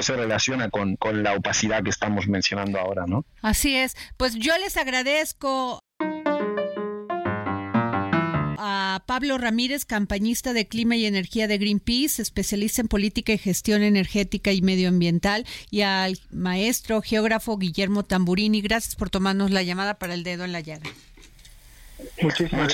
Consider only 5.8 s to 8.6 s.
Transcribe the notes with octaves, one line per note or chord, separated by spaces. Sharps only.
D#4
D4
G#3
D5
G#3
F4
G#2
G2
A#2
G2
E3
D2